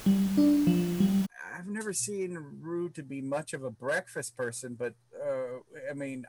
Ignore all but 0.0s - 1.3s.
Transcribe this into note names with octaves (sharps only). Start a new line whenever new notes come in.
G3
D4
F3
G3